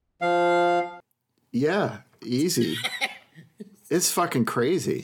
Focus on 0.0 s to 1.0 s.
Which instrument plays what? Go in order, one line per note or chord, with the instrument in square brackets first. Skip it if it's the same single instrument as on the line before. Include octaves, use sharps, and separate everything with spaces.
[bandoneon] F3 F5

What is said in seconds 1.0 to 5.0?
Yeah, easy. it's fucking crazy.